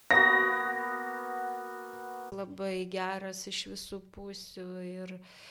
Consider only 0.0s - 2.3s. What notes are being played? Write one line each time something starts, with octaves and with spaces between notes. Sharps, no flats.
A#3 B3 F#4 A#6